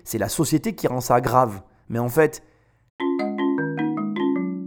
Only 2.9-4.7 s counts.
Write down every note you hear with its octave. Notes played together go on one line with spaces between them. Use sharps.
C#4 F4
G#3 D#5 F#5
C#4 F4
D#3
A#3 D#4
G#3
C#4 F4
F#3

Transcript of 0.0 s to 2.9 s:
C'est la société qui rend ça grave. Mais en fait,